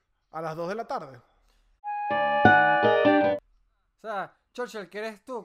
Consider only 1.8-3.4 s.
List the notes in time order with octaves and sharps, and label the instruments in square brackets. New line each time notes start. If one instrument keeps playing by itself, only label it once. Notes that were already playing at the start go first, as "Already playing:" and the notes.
[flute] G#5
[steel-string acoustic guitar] D2 [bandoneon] D5
[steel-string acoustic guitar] D#3 [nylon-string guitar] F#5
[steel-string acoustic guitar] G#4 A#4 D#5
[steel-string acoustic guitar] D4 G4 [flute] G5
[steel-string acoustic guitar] F#2 B3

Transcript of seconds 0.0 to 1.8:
a las 2 de la tarde.